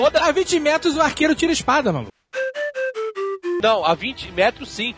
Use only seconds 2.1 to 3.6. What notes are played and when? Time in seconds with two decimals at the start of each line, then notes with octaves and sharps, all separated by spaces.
2.34 C5
2.55 D5
2.75 C5
2.95 A4
3.15 G4
3.43 F4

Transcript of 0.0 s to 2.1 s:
toda- a 20 metros o arqueiro tira a espada, mano.